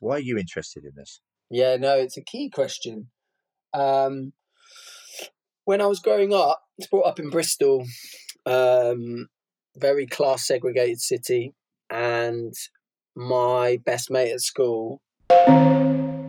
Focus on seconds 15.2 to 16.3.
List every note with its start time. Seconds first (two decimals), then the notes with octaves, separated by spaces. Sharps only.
15.30 C5 F5
15.47 D#3 C4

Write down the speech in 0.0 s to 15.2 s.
Why are you interested in this? Yeah, no, it's a key question. Um, when I was growing up, I was brought up in Bristol, um, very class segregated city, and my best mate at school